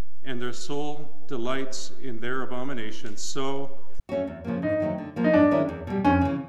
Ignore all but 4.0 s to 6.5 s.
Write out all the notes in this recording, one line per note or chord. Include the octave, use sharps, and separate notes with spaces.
A3 C#4 F#4
E2
C#3 F3 A#3
G#2 D#4
D#3 F#3 A3 C4
D3
F3 A#3
D#4
G2 D4
D#3 G#3 C#4 E4
E2
B2 G3
F2 C#4
C#3 E3